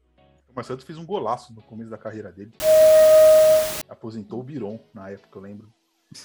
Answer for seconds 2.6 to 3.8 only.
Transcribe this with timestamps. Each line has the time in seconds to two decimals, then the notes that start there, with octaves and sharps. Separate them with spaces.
2.62 D#5